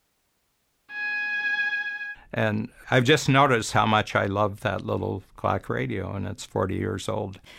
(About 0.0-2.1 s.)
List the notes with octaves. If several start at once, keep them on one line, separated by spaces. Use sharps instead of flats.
G#5